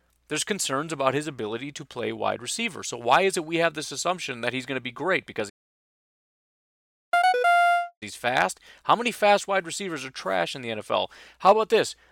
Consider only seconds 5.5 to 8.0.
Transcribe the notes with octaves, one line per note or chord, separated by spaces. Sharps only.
F5
F#5
B4
F5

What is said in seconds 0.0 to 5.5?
There's concerns about his ability to play wide receiver. So why is it we have this assumption that he's going to be great because